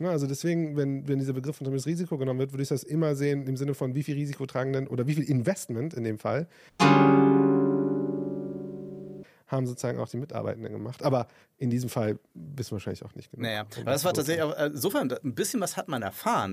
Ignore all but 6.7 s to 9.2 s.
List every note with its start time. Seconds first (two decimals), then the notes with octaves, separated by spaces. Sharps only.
6.80 D3 F#3 G3 C#4 F4 G#4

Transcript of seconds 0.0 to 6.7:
Ne? Also deswegen, wenn, wenn dieser Begriff von Risiko genommen wird, würde ich das immer sehen im Sinne von, wie viel Risiko tragen denn oder wie viel Investment in dem Fall